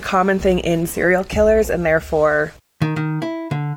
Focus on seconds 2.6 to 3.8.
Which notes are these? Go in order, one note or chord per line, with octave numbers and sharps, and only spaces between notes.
D#3
D#3
E4
D3